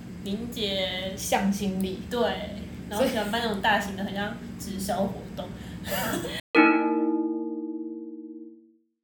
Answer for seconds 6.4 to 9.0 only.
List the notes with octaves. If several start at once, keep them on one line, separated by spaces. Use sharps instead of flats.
A#3 D#4 E4 A#4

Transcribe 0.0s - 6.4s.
凝结，向心力。对，然后喜欢办那种大型的，很像直销活动。